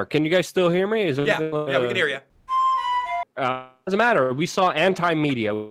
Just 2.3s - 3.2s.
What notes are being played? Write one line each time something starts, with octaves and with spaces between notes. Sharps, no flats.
C6
B5
F5